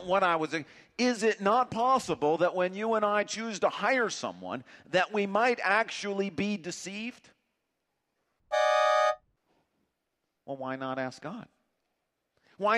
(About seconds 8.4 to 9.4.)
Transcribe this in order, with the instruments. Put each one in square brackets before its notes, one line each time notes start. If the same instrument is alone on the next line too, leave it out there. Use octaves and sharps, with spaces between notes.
[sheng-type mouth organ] D5 D#5 F#5 G#5 D6 D#6